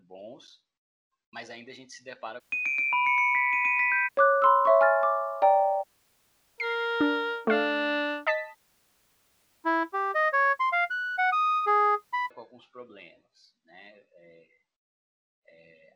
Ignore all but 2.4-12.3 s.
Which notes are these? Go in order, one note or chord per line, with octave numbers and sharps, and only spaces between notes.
D#7
D7
D7
B5
C#7
C#7
B6
D#7
D#7
B6
G6
C#5 D6 F#6
B5 C6 E6
C#5 E5 C#6
G#5 F6 A6
D6
D5 G5 A#5
A#4 C7
D4
A3 D4 F5
D#5 A5 B6
E4
G4
D#5
C#5
C6
F5
F#6
F#5
D#6
G#4
B5